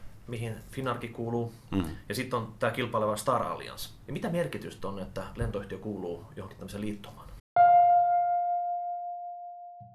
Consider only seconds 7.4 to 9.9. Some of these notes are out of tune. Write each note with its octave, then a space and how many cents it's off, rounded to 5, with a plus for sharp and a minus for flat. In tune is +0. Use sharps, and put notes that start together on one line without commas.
F5 +10